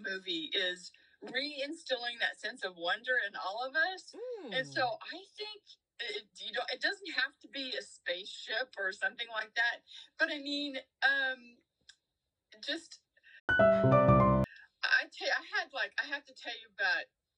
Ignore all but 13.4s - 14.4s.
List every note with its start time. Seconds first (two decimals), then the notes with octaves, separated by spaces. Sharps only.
13.49 F#6
13.59 G3 E5 E6
13.83 C3
13.91 D5 D6
14.08 C2 D6
14.20 C6